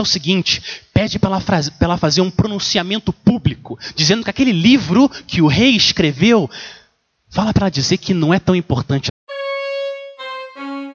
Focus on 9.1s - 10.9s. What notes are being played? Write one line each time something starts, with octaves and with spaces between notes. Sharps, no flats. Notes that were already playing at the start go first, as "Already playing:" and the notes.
C#5
C5
C#4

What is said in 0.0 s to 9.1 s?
é o seguinte: pede para ela, fazer um pronunciamento público, dizendo que aquele livro que o rei escreveu, fala para ela dizer que não é tão importante